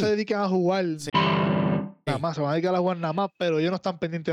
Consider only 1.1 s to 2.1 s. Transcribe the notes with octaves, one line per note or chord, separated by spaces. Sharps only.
G2 D3 E3 G3 B5 C6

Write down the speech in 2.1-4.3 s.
nada más, se van a dedicar a jugar nada más, pero ellos no están pendientes